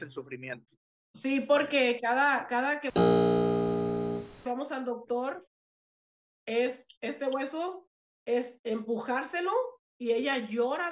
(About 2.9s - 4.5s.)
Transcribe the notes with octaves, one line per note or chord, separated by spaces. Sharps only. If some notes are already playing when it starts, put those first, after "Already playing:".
A#1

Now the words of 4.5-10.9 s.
vamos al doctor, es este hueso, es empujárselo y ella llora